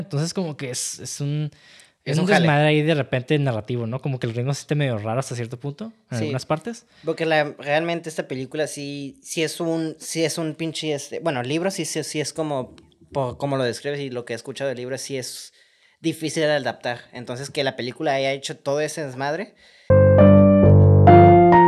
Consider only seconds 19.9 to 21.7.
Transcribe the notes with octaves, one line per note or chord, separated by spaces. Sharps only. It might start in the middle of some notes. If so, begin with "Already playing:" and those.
Already playing: G1 C5
G2 D5
G1
F3 F5
A#5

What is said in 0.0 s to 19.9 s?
Entonces, como que es, es un. Es, un, desmadre ahí de repente narrativo, ¿no? Como que el ritmo se siente medio raro hasta cierto punto, en algunas partes. Porque la, realmente esta película sí, sí es un, sí es un pinche, este, bueno, el libro sí, sí, sí es como, como lo describes y lo que he escuchado del libro sí es difícil de adaptar. Entonces que la película haya hecho todo ese desmadre